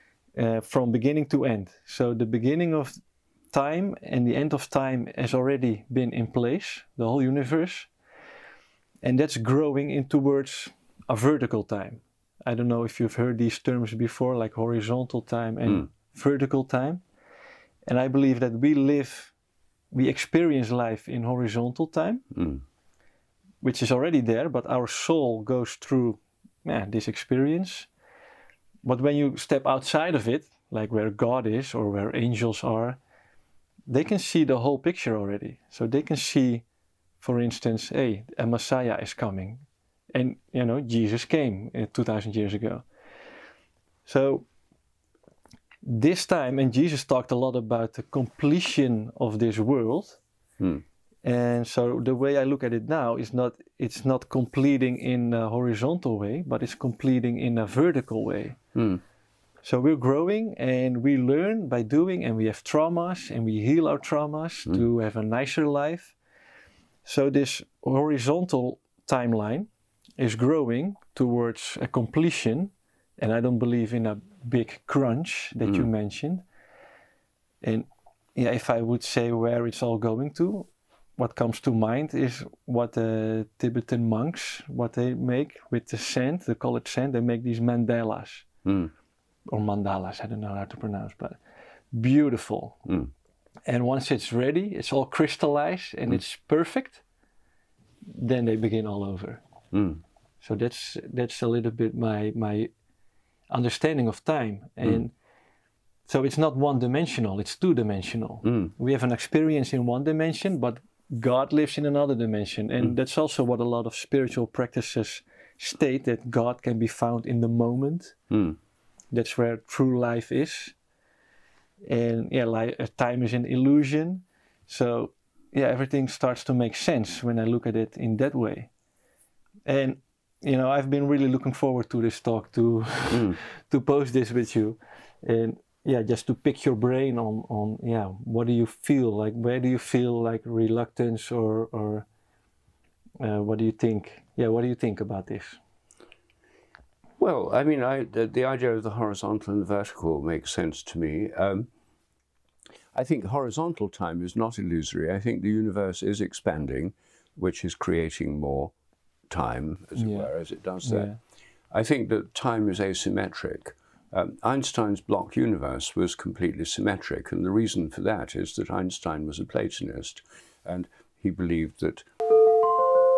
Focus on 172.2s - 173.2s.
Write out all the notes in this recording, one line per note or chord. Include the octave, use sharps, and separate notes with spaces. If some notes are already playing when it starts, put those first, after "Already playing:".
Already playing: A4 F5
A4
F5
C6
C5
C5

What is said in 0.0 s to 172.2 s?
uh, from beginning to end. So the beginning of time and the end of time has already been in place, the whole universe, and that's growing in towards a vertical time. I don't know if you've heard these terms before, like horizontal time and Mm. vertical time. And I believe that we live, we experience life in horizontal time, Mm. which is already there, but our soul goes through yeah, this experience. But when you step outside of it, like where God is or where angels are, they can see the whole picture already. So they can see, for instance, hey, a Messiah is coming. And, you know, Jesus came uh, 2,000 years ago. So this time, and Jesus talked a lot about the completion of this world. Hmm. And so the way I look at it now is not it's not completing in a horizontal way, but it's completing in a vertical way. Mm. So we're growing and we learn by doing and we have traumas and we heal our traumas to have a nicer life. So this horizontal timeline is growing towards a completion and I don't believe in a big crunch that you mentioned. And yeah, if I would say where it's all going to, what comes to mind is what the Tibetan monks what they make with the sand, the colored sand. They make these mandalas Mm. or mandalas. I don't know how to pronounce, but beautiful. Mm. And once it's ready, it's all crystallized and it's perfect. Then they begin all over. Mm. So that's that's a little bit my my understanding of time. And so it's not one dimensional; it's two dimensional. Mm. We have an experience in one dimension, but God lives in another dimension, and that's also what a lot of spiritual practices state that God can be found in the moment. Mm. That's where true life is. And yeah, like uh, time is an illusion. So yeah, everything starts to make sense when I look at it in that way. And you know, I've been really looking forward to this talk to to post this with you, and yeah, just to pick your brain on on yeah, what do you feel like? Where do you feel like reluctance or or uh, what do you think? Yeah, what do you think about this? Well, I mean, I, the, the idea of the horizontal and the vertical makes sense to me. Um, I think horizontal time is not illusory. I think the universe is expanding, which is creating more time, as it Yeah. were, as it does that. Yeah. I think that time is asymmetric. Um, Einstein's block universe was completely symmetric, and the reason for that is that Einstein was a Platonist, and he believed that